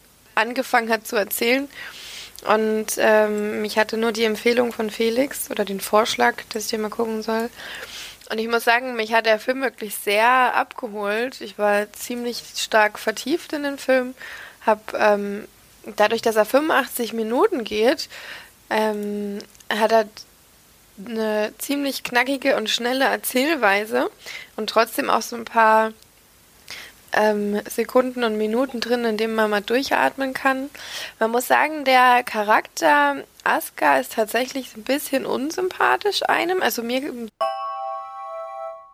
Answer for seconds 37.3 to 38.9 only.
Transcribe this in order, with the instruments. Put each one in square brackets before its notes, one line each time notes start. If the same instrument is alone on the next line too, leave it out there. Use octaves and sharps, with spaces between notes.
[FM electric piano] E5 G5 E6 [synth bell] C#6